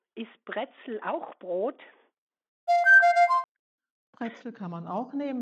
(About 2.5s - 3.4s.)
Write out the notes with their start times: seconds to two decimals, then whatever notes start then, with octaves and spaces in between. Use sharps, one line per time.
2.68 F5
2.85 G6
3.02 F5
3.15 F5
3.29 C6